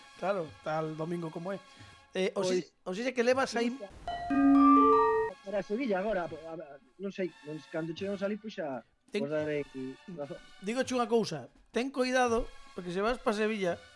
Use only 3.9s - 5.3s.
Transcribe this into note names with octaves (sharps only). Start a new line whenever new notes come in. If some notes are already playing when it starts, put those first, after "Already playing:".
F5
C#4
D6
A4
A#5